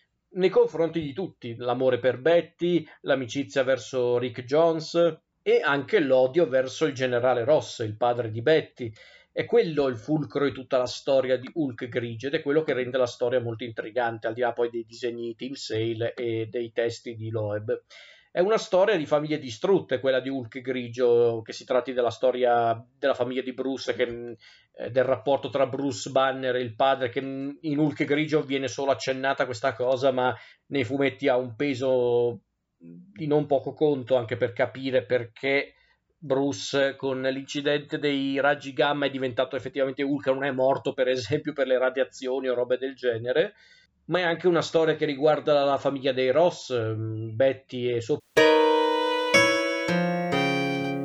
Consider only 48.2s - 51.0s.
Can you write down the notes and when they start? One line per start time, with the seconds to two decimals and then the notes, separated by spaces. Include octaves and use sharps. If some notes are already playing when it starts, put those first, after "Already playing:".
48.37 D#4 A#4 B4 C#5
49.34 E4 C#5
49.88 F3
50.32 C#3 G5